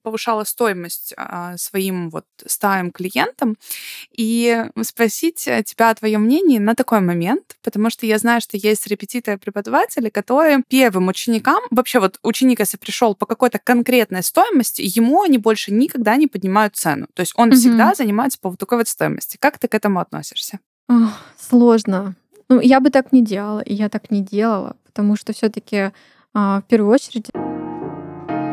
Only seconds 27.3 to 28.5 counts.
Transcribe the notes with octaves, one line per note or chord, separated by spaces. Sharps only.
E2 C3 F3 A#3 D#4
F#2 D3 F3
C#3 F3 A3 D#4 F4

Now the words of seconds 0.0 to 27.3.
повышала стоимость а, своим вот стаям клиентам, и спросить э, тебя твое мнение на такой момент, потому что я знаю, что есть репетиторы-преподаватели, которые первым ученикам, вообще вот ученик, если пришел по какой-то конкретной стоимости, ему они больше никогда не поднимают цену. То есть он угу. всегда занимается по вот такой вот стоимости. Как ты к этому относишься? Ох, сложно. Ну, я бы так не делала, и я так не делала, потому что все-таки а, в первую очередь